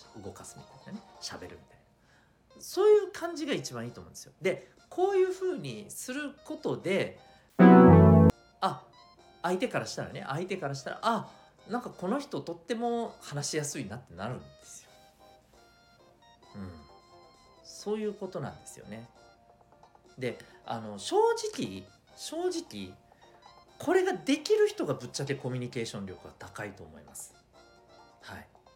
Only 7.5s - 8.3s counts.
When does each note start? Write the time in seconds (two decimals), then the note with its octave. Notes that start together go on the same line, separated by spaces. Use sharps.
7.59 C3 F#3 B3 E4
7.87 F#2 E3 A3